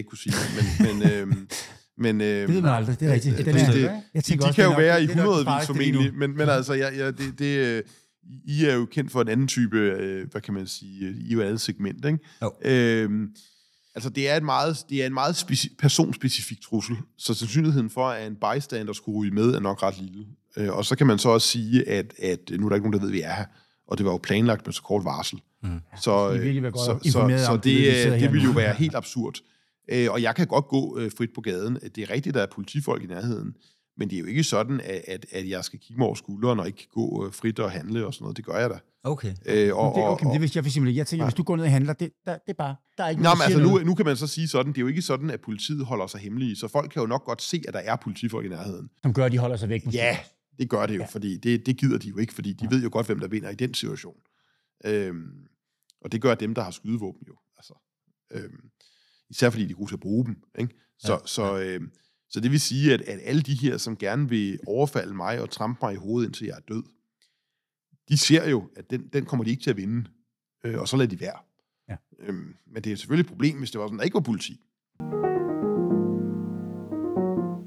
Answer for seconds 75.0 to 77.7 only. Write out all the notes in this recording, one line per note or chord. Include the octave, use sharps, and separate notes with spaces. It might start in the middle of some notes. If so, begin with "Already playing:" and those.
Already playing: D#3 F#3 A#3
G#4
F#4
F4
D#4
G#3 G#4
F3 F4
G#2 F3 A#3 F4
D#4
F4
F#3 F#4
F3 F4